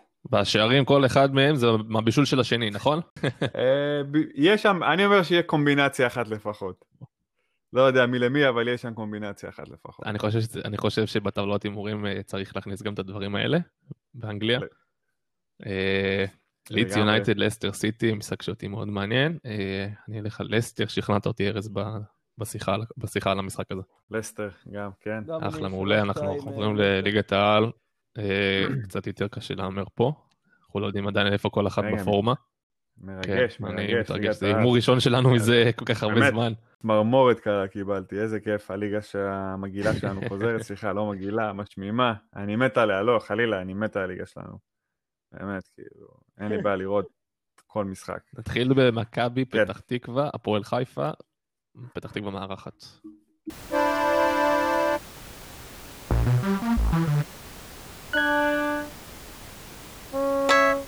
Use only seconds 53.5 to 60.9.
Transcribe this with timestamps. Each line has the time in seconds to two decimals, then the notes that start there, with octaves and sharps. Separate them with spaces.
53.72 D4 E4 C5 D5
56.11 A#1
56.26 B2
56.43 G3
56.62 A#3
56.77 A1
56.93 E3
57.07 D3
58.13 D4 F#6 G#6
60.14 C#4
60.49 C#5 E5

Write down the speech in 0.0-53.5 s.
והשערים, כל אחד מהם זה מהבישול של השני, נכון? אה, יש שם, אני אומר שיהיה קומבינציה אחת לפחות. לא יודע מי למי, אבל יש שם קומבינציה אחת לפחות. אני חושב, אני חושב שבטבלאות הימורים אה, צריך להכניס גם את הדברים האלה, באנגליה. לידס לגמרי. יונייטד, לסטר סיטי, משחק שאותי מאוד מעניין. אני אלך על לסטר, שכנעת אותי ארז בשיחה בשיחה על המשחק הזה. לסטר, גם, כן. גם אני אחלה, מעולה, אנחנו אה, לליגת העל. אה, קצת יותר קשה להמר פה. אנחנו לא יודעים עדיין איפה כל אחד רגע, בפורמה. מרגש, כן, אני מרגש. מתרגש, ליגת זה העל. הימור ראשון שלנו מזה כל כך הרבה באמת. זמן. צמרמורת קרה קיבלתי, איזה כיף, הליגה שהמגעילה שלנו חוזרת, סליחה, לא מגעילה, משמימה, אני מת עליה, לא, חלילה, אני מת על הליגה שלנו. באמת, כאילו, אין לי בעיה לראות כל משחק. נתחיל במכבי, כן. פתח תקווה, הפועל חיפה, פתח תקווה מארחת.